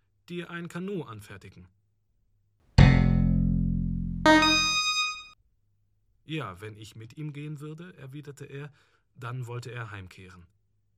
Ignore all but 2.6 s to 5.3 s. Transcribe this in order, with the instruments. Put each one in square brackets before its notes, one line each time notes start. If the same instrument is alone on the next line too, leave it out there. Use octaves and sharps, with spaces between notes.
[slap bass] F1 C3
[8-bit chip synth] D#4
D#6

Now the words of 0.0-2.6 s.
dir ein Kanu anfertigen.